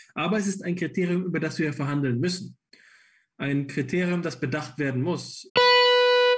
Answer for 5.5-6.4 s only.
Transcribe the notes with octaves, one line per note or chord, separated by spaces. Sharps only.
B4